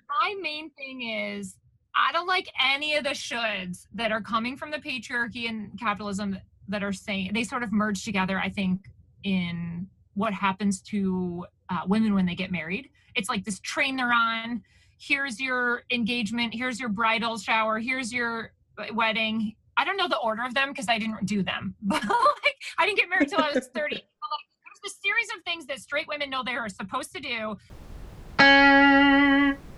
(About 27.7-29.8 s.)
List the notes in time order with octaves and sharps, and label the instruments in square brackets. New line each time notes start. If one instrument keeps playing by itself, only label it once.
[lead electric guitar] C#4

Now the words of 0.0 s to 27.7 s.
my main thing is I don't like any of the shoulds that are coming from the patriarchy and capitalism that are saying they sort of merge together, I think, in what happens to uh, women when they get married. It's like this train they're on here's your engagement, here's your bridal shower, here's your wedding. I don't know the order of them because I didn't do them, but like I didn't get married till I was 30. like, there's a series of things that straight women know they are supposed to do,